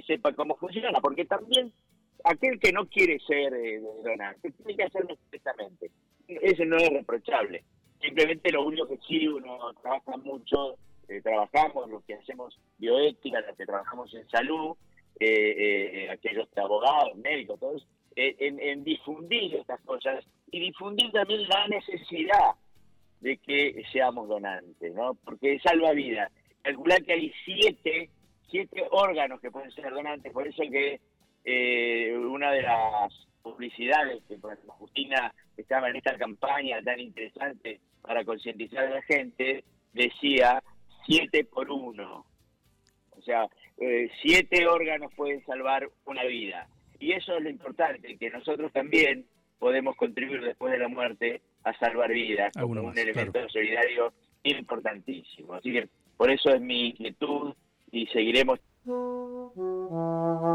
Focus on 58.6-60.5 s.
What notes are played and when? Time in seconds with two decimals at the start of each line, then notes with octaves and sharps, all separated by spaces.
58.85 B3
59.55 F#3
59.88 E3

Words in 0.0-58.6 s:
sepa cómo funciona, porque también aquel que no quiere ser eh, donante tiene que hacerlo expresamente. Eso no es reprochable. Simplemente lo único que sí uno trabaja mucho, eh, trabajamos, los que hacemos bioética, los que trabajamos en salud, eh, eh, aquellos que abogados, médicos, todos, eh, en, en difundir estas cosas y difundir también la necesidad de que seamos donantes, ¿no? Porque salva vidas. Calcular que hay siete, siete órganos que pueden ser donantes, por eso que eh, una de las publicidades que Justina estaba en esta campaña tan interesante para concientizar a la gente, decía siete por uno. O sea, eh, siete órganos pueden salvar una vida. Y eso es lo importante, que nosotros también podemos contribuir después de la muerte a salvar vidas como un elemento claro. solidario importantísimo. Así que por eso es mi inquietud y seguiremos